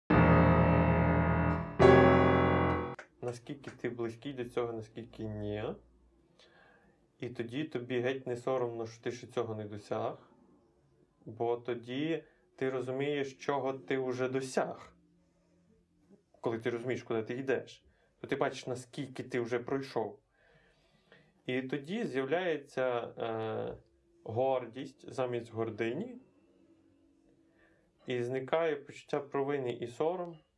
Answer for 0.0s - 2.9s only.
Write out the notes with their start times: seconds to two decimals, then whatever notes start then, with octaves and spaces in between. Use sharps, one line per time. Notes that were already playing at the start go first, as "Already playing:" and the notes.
0.10 E1 A#1
1.79 F1 C3 F#3 G4 C#5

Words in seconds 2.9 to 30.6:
наскільки ти близький до цього, наскільки ні. І тоді тобі геть не соромно, що ти ще цього не досяг. Бо тоді ти розумієш, чого ти вже досяг. Коли ти розумієш, куди ти йдеш, то ти бачиш, наскільки ти вже пройшов. І тоді з'являється е, гордість замість гордині, і зникає почуття провини і сором,